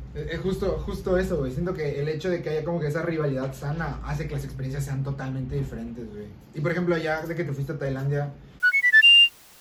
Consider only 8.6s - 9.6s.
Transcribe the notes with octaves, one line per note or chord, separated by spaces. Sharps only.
F#6
C#7
B6
A6
F7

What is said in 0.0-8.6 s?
Es es justo, justo eso, güey. Siento que el hecho de que haya como que esa rivalidad sana hace que las experiencias sean totalmente diferentes, güey. Y por ejemplo, ya de que te fuiste a Tailandia,